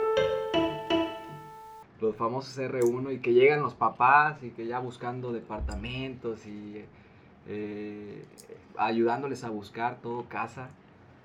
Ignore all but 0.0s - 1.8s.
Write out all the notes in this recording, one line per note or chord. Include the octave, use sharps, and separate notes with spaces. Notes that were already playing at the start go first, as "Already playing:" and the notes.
Already playing: A4
C5
E4
E4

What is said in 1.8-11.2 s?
los famosos R1 y que llegan los papás y que ya buscando departamentos y eh, ayudándoles a buscar todo casa.